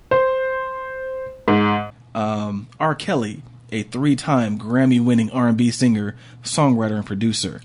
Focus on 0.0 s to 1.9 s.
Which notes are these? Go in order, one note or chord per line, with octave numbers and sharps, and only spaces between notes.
C5
G#2